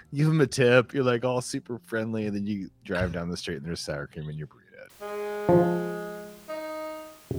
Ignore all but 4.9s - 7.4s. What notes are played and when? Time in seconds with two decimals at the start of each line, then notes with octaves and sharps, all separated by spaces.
5.02 G#3
5.49 F3
6.49 D#4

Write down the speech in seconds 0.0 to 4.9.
Give them a tip. You're like all super friendly, and then you drive down the street and there's sour cream in your burrito.